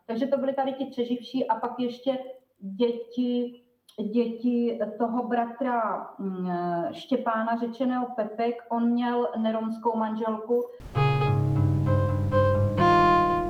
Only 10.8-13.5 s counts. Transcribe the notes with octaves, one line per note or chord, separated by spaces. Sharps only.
A#2 C#3 G#4
G#2
G2
G2 C5
G2
G2 C5
G#2
D#3 G3 F4